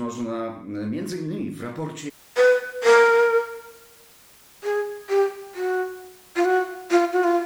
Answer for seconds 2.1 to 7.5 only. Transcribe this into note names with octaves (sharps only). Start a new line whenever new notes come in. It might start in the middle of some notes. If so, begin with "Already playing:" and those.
B4
A#4
G#4
G4
F#4
F4
F#4
F4
F#4
F4